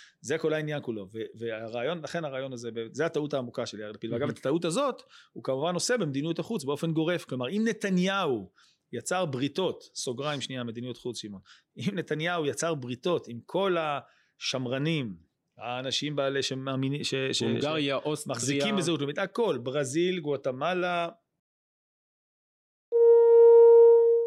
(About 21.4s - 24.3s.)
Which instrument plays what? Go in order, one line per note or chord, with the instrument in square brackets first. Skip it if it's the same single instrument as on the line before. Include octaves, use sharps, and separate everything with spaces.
[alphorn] A#4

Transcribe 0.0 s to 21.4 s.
זה כל העניין כולו והרעיון, לכן הרעיון הזה, זה הטעות העמוקה של יאיר לפיד. ואגב את הטעות הזאת הוא כמובן עושה במדיניות החוץ באופן גורף. כלומר אם נתניהו יצר בריתות, סוגריים שנייה מדיניות חוץ שמעון, אם נתניהו יצר בריתות עם כל השמרנים האנשים בעלי שמאמינים, הונגריה, אוסטריה, מחזיקים בזהות לאומית, הכל, ברזיל, גואטמלה,